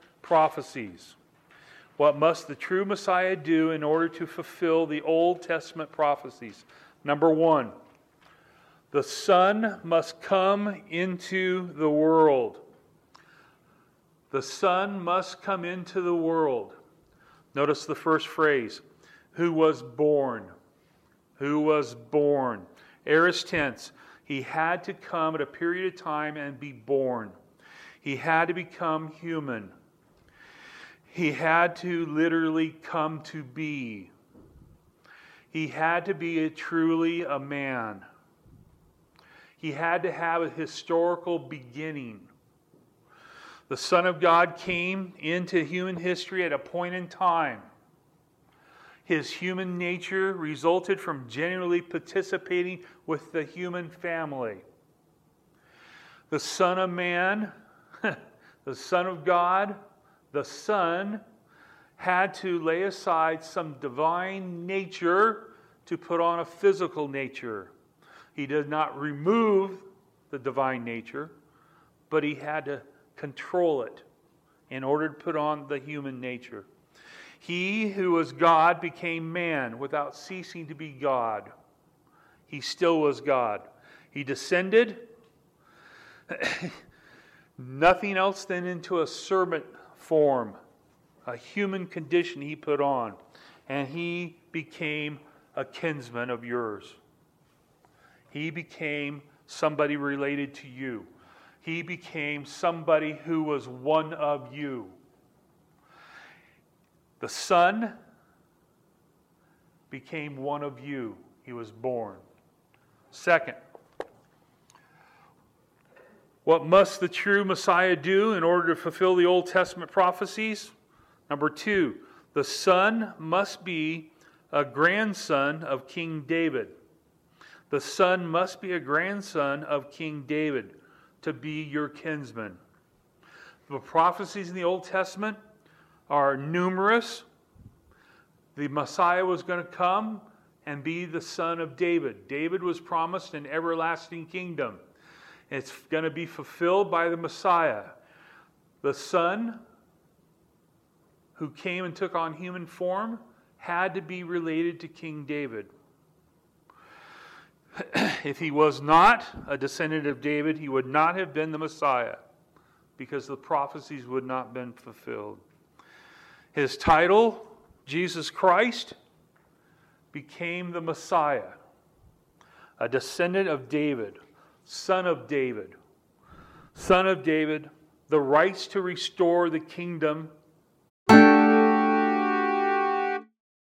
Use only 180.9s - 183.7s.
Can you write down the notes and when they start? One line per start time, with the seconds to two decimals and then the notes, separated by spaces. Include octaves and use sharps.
181.09 A3 D4 F#4 G4 A4 G5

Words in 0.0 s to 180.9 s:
prophecies? What must the true Messiah do in order to fulfill the Old Testament prophecies? Number one, the Son must come into the world. The Son must come into the world. Notice the first phrase who was born who was born. Aorist tense. He had to come at a period of time and be born. He had to become human. He had to literally come to be. He had to be a, truly a man. He had to have a historical beginning. The Son of God came into human history at a point in time his human nature resulted from genuinely participating with the human family. The Son of Man, the Son of God, the Son had to lay aside some divine nature to put on a physical nature. He did not remove the divine nature, but he had to control it in order to put on the human nature. He who was God became man without ceasing to be God. He still was God. He descended, nothing else than into a servant form, a human condition he put on, and he became a kinsman of yours. He became somebody related to you. He became somebody who was one of you. The Son became one of you. He was born. Second, what must the true Messiah do in order to fulfill the Old Testament prophecies? Number two, the Son must be a grandson of King David. The Son must be a grandson of King David to be your kinsman. The prophecies in the Old Testament are numerous. The Messiah was going to come and be the son of David. David was promised an everlasting kingdom. It's going to be fulfilled by the Messiah. The Son who came and took on human form had to be related to King David. if he was not a descendant of David, he would not have been the Messiah because the prophecies would not have been fulfilled. His title, Jesus Christ, became the Messiah, a descendant of David, son of David. Son of David, the rights to restore the kingdom